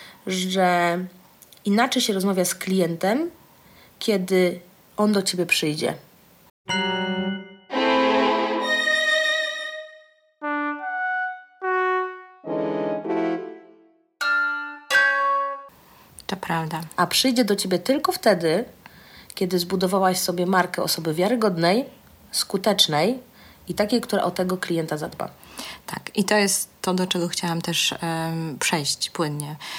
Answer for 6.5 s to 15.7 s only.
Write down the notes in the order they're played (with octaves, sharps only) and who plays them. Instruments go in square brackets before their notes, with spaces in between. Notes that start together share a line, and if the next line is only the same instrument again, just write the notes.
[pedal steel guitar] F#3 A#5 [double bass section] G3 [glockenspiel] F#6 C7 F#7
[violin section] A3 C4 E4 G#4
D#5 A#6
[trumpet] D4
F#5
F#4
[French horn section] D3 E3 G#3 C#4 D#4 D#5
F3 A3 E4 F#4 G4
[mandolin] D4 F6
C#4 C#5 B5 G6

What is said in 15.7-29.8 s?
To prawda. A przyjdzie do Ciebie tylko wtedy, kiedy zbudowałaś sobie markę osoby wiarygodnej, skutecznej i takiej, która o tego klienta zadba. Tak, i to jest to, do czego chciałam też em, przejść płynnie,